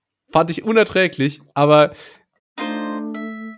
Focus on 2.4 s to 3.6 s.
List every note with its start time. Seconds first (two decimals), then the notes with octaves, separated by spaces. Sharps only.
2.58 A3 D4 D#4 F4 C5
3.14 E5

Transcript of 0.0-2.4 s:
Fand ich unerträglich, aber